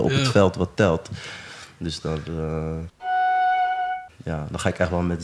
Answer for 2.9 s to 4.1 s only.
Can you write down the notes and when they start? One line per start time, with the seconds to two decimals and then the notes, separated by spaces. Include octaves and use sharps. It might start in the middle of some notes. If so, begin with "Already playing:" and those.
3.05 F#5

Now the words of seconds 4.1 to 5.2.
ja, dan ga ik echt wel met